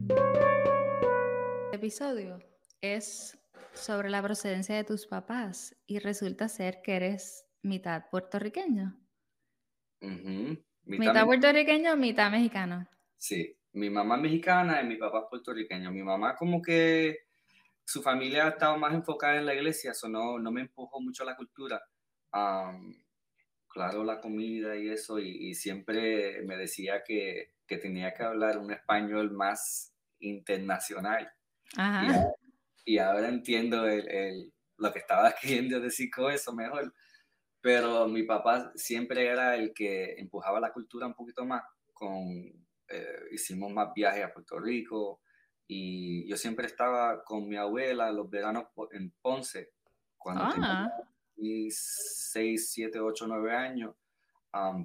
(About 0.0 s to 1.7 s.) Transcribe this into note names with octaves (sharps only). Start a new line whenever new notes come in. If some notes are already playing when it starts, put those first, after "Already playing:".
Already playing: A#2 G3 A#3
C5
C#5
D5
C#5
C#5
B4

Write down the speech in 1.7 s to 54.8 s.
episodio es sobre la procedencia de tus papás y resulta ser que eres mitad puertorriqueño. mitad, puertorriqueño o mitad mexicano. Sí, mi mamá es mexicana y mi papá es puertorriqueño. Mi mamá como que su familia estaba más enfocada en la iglesia, eso no, no me empujó mucho a la cultura claro, la comida y eso, y, siempre me decía que, que, tenía que hablar un español más internacional. Y, ahora entiendo el, el, lo que estaba queriendo decir con eso mejor. Pero mi papá siempre era el que empujaba la cultura un poquito más. Con, eh, hicimos más viajes a Puerto Rico y yo siempre estaba con mi abuela los veranos en Ponce. Cuando ah. 6, 7, 8, 9 años, um,